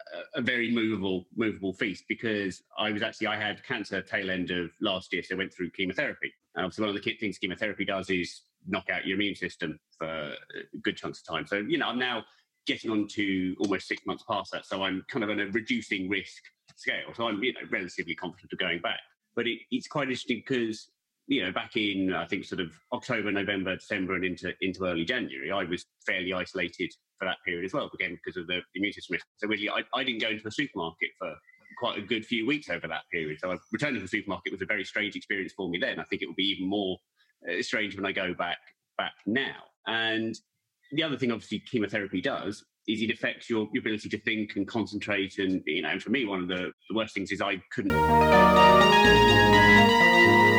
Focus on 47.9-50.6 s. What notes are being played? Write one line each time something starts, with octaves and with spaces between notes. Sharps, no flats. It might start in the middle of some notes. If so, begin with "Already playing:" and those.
Already playing: D#2 A#4
A#3
D#5
F#3 D5
F#3 A#5
G#3 A#5
G#5
A#1 A#5
A#5
G#2 A#5
G#2 B5
A#3 A#5
B5
F3 A#5
A#5
G#2